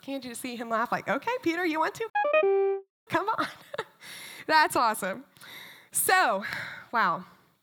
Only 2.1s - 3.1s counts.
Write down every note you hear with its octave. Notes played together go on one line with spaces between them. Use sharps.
G#5
D5
D#5
G4